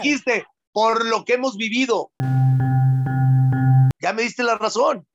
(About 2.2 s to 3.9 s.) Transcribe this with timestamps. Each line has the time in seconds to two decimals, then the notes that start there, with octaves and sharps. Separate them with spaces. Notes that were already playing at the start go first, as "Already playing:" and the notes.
Already playing: C3
2.60 C3
3.06 C3
3.52 C3